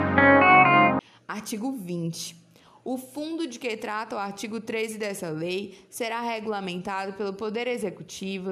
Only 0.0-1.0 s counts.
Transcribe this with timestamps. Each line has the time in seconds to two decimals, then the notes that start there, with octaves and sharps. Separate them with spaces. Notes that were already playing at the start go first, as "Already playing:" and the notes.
Already playing: F#2 C#3 G#3 C4 D#4
0.18 C#4
0.41 F#4
0.65 F4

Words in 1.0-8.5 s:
Artigo 20. O fundo de que trata o artigo 13 dessa lei será regulamentado pelo Poder Executivo